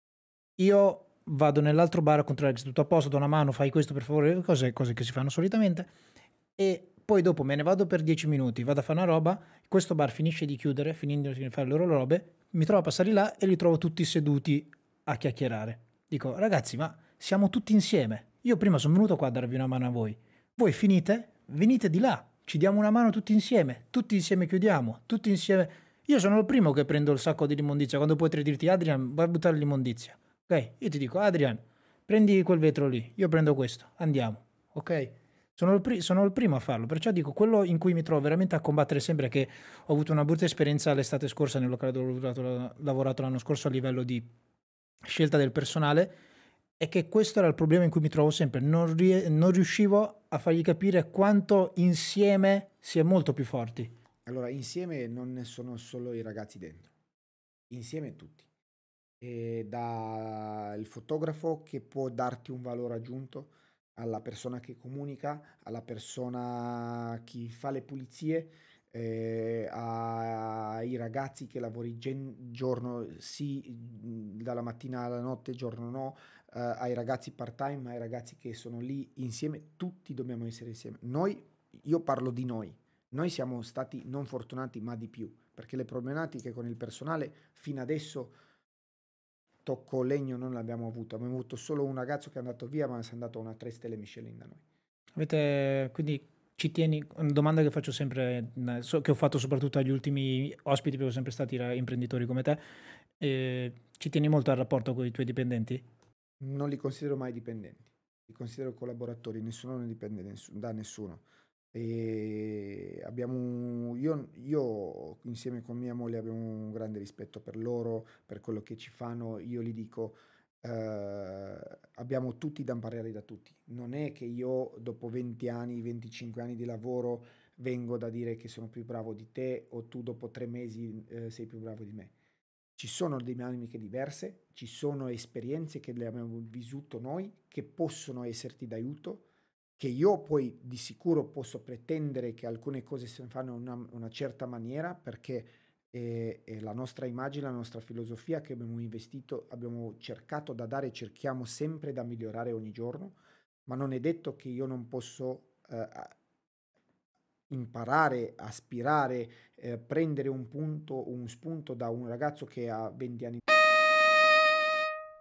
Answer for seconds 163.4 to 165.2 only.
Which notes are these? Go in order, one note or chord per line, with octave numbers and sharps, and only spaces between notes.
D#5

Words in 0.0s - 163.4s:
Io vado nell'altro bar a controllare che tutto a posto, do una mano, fai questo per favore, cose, cose che si fanno solitamente, e poi dopo me ne vado per 10 minuti, vado a fare una roba, questo bar finisce di chiudere, finendo di fare le loro robe, mi trovo a passare là e li trovo tutti seduti a chiacchierare. Dico, ragazzi, ma siamo tutti insieme. Io prima sono venuto qua a darvi una mano a voi. Voi finite, venite di là ci diamo una mano tutti insieme, tutti insieme chiudiamo, tutti insieme. Io sono il primo che prendo il sacco di immondizia quando potrei dirti Adrian, vai a buttare l'immondizia. Ok? Io ti dico Adrian, prendi quel vetro lì, io prendo questo, andiamo. Ok? Sono il, pri- sono il, primo a farlo, perciò dico quello in cui mi trovo veramente a combattere sempre che ho avuto una brutta esperienza l'estate scorsa nel locale dove ho lavorato l'anno scorso a livello di scelta del personale è che questo era il problema in cui mi trovo sempre, non, rie- non riuscivo a fargli capire quanto insieme si è molto più forti. Allora, insieme non ne sono solo i ragazzi dentro, insieme tutti. E dal fotografo che può darti un valore aggiunto, alla persona che comunica, alla persona che fa le pulizie, eh, ai ragazzi che lavori gen- giorno sì, dalla mattina alla notte, giorno no, eh, ai ragazzi part time, ai ragazzi che sono lì insieme, tutti dobbiamo essere insieme. Noi, io parlo di noi, noi siamo stati non fortunati ma di più, perché le problematiche con il personale fino adesso tocco legno non l'abbiamo avuto, abbiamo avuto solo un ragazzo che è andato via ma si è andato a una 3 stelle Michelin da noi. Avete quindi ci tieni, una domanda che faccio sempre, che ho fatto soprattutto agli ultimi ospiti, perché sono sempre stati imprenditori come te, eh, ci tieni molto al rapporto con i tuoi dipendenti? Non li considero mai dipendenti, li considero collaboratori, nessuno ne dipende da nessuno. E abbiamo, io, io insieme con mia moglie abbiamo un grande rispetto per loro, per quello che ci fanno, io gli dico eh, abbiamo tutti da imparare da tutti. Non è che io dopo 20 anni, 25 anni di lavoro vengo da dire che sono più bravo di te o tu dopo tre mesi eh, sei più bravo di me. Ci sono dinamiche diverse, ci sono esperienze che le abbiamo vissuto noi che possono esserti d'aiuto, che io poi di sicuro posso pretendere che alcune cose si fanno in una, una certa maniera perché e, e, la nostra immagine, la nostra filosofia che abbiamo investito, abbiamo cercato da dare, cerchiamo sempre da migliorare ogni giorno, ma non è detto che io non posso eh, imparare, aspirare, eh, prendere un punto, un spunto da un ragazzo che ha 20 anni